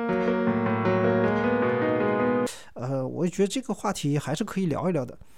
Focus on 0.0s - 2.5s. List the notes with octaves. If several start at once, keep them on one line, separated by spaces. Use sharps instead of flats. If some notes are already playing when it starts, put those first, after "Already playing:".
Already playing: A#3
F#3
A#3
A2
A2
F#3
A#3
G#3
B3
B2
D#4
G#3
B3